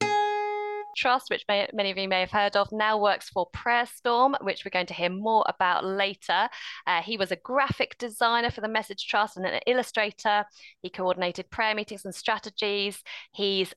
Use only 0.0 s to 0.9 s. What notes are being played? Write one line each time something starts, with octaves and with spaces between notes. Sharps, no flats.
G#4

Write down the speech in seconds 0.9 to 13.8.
Trust, which may, many of you may have heard of. Now works for Prayer Storm, which we're going to hear more about later. Uh, he was a graphic designer for the Message Trust and an illustrator. He coordinated prayer meetings and strategies. He's